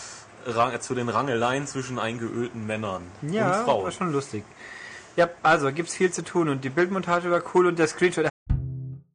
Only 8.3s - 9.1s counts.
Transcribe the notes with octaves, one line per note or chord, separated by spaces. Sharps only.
E2 C3